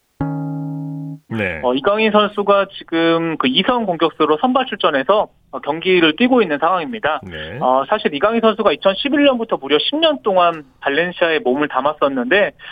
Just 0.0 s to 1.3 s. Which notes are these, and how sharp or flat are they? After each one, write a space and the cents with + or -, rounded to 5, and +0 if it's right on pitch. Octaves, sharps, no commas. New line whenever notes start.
D#3 +0 C#4 +0